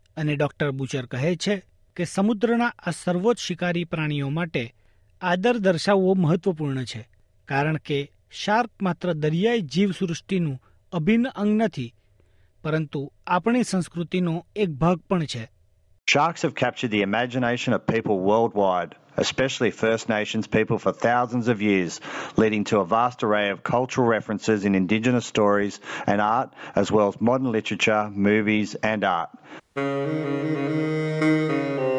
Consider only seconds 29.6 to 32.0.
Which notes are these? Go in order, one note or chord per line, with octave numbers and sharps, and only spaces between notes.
C#3
D#3
C#3
D#3
C#3
D#3
D#3
C#3
C3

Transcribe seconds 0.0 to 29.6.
અને ડોક્ટર બુચર કહે છે કે સમુદ્રના આ સર્વોચ્ચ શિકારી પ્રાણીઓ માટે આદર દર્શાવવો મહત્વપૂર્ણ છે. કારણ કે શાર્ક માત્ર દરિયાઈ જીવસૃષ્ટિનું અભિન્ન અંગ નથી, પરંતુ આપણી સંસ્કૃતિનો એક ભાગ પણ છે. Sharks have captured the imagination of people worldwide, especially First Nations people, for thousands of years, leading to a vast array of cultural references in Indigenous stories and art, as well as modern literature, movies, and art.